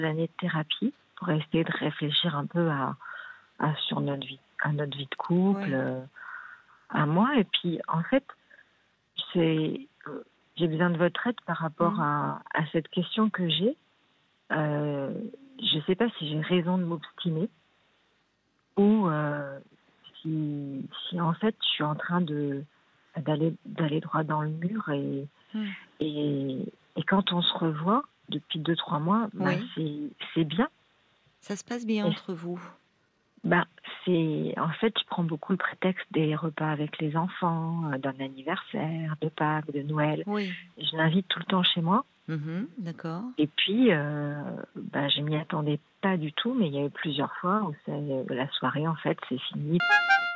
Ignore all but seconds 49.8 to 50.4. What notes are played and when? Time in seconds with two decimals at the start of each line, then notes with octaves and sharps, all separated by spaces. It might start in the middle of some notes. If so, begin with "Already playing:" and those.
Already playing: F5
49.91 G#5
50.09 G5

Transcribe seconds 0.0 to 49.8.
années de thérapie pour essayer de réfléchir un peu à, à sur notre vie, à notre vie de couple, euh, à moi. Et puis, en fait, c'est, euh, j'ai besoin de votre aide par rapport mm. à, à, cette question que j'ai. Euh, je ne sais pas si j'ai raison de m'obstiner ou euh, si, si en fait je suis en train de d'aller d'aller droit dans le mur et, mm. et et quand on se revoit depuis deux trois mois, bah, c'est c'est bien ça se passe bien entre vous bah, c'est en fait, je prends beaucoup le prétexte des repas avec les enfants, euh, d'un anniversaire, de Pâques, de Noël. Oui. Je l'invite tout le temps chez moi. Mm-hmm, d'accord. Et puis, euh, bah, je m'y attendais pas du tout, mais il y a eu plusieurs fois où la soirée, en fait, c'est fini,